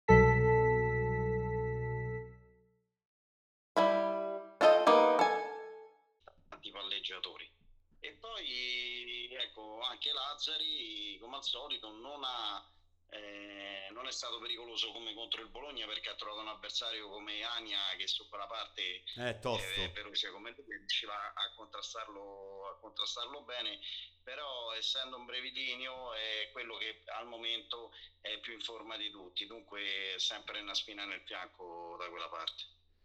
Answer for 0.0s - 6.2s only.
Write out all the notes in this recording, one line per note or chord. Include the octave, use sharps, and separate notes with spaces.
C2 B2 F#3 A4 A5 B6
G3 E4 B5
D4 F4 A4 D#5 G5
A#3 B3 D#4 G4
A4 G#5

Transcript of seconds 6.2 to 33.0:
tanti palleggiatori. E poi ecco anche Lazzari, come al solito, non ha eh, non è stato pericoloso come contro il Bologna perché ha trovato un avversario come Ania che su quella parte È tosto. eh, veloce come lui riusciva a contrastarlo, a contrastarlo bene però essendo un brevilineo è quello che al momento è più in forma di tutti dunque sempre una spina nel fianco da quella parte